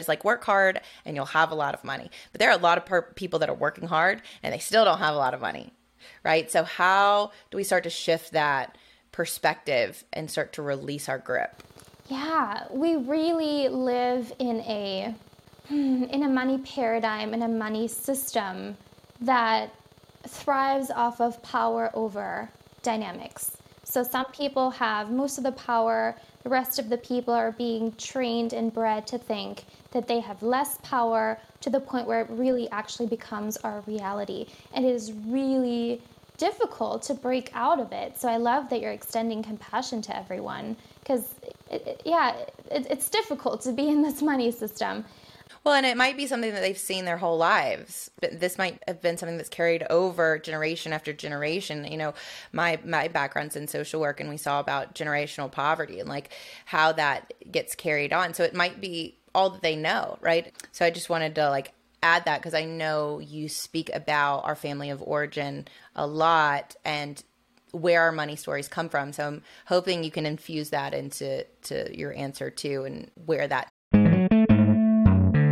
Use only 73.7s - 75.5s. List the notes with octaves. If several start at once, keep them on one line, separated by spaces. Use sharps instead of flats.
G#2 G#3
E3
F#3
A3
G#2 A3
F#2
D3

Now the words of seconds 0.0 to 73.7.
It's like work hard and you'll have a lot of money. But there are a lot of per- people that are working hard and they still don't have a lot of money right? So, how do we start to shift that perspective and start to release our grip? Yeah, we really live in a hmm, in a money paradigm in a money system that thrives off of power over dynamics. So some people have most of the power, the rest of the people are being trained and bred to think that they have less power to the point where it really actually becomes our reality. And it is really difficult to break out of it. So I love that you're extending compassion to everyone because, it, yeah, it, it's difficult to be in this money system. Well, and it might be something that they've seen their whole lives. But this might have been something that's carried over generation after generation. You know, my my background's in social work, and we saw about generational poverty and like how that gets carried on. So it might be all that they know, right? So I just wanted to like add that because I know you speak about our family of origin a lot and where our money stories come from. So I'm hoping you can infuse that into to your answer too and where that